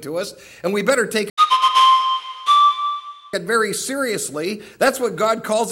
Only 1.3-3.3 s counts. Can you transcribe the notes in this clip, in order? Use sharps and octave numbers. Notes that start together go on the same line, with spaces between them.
D#6
C6
C6
C6
D6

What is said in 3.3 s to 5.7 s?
it very seriously. That's what God calls